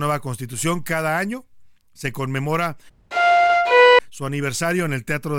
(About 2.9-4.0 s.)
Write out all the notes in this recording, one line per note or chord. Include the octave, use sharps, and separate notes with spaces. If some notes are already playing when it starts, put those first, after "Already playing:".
F5
B4